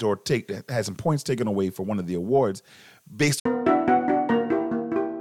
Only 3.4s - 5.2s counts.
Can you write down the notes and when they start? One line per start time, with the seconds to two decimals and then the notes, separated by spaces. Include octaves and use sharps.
3.45 B3 A#4
3.66 D4 E4 F#4 E5
3.88 B3 F#4 F#5
4.08 D4 F#4
4.29 A#3 A#4 A#5
4.50 E4 G4
4.71 A#3
4.92 E4 G4